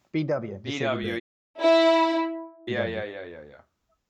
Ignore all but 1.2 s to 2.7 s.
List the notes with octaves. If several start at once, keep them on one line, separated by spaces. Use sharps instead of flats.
E4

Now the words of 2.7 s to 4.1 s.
Yeah, yeah, yeah, yeah, yeah.